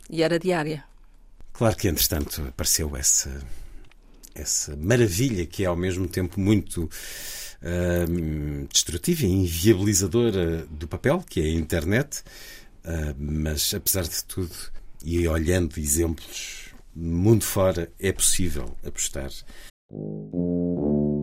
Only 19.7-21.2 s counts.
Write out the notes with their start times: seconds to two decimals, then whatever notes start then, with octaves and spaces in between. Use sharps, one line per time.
19.91 G#1
20.33 F2
20.76 D2